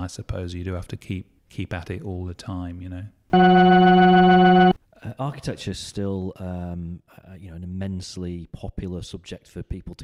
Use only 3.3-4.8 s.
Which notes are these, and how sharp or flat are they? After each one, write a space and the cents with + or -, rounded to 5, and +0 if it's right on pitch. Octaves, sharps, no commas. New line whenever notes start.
F#3 -45 F#5 +0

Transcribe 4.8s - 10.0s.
Uh, architecture is still, um, uh, you know, an immensely popular subject for people to